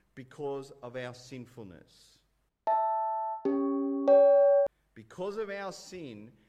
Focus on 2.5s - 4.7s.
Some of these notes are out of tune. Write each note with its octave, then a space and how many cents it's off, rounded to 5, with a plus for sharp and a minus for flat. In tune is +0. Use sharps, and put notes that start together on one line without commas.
E5 +0 A5 +0
C#4 +0 G4 +15
C#5 +30 G5 +0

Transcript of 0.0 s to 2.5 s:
because of our sinfulness.